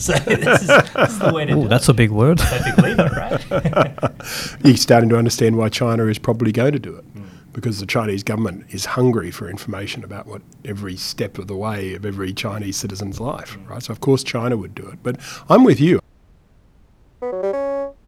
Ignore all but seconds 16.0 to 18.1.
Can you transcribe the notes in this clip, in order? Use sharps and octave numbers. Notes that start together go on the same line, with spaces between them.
B3
F#3
G3
C#4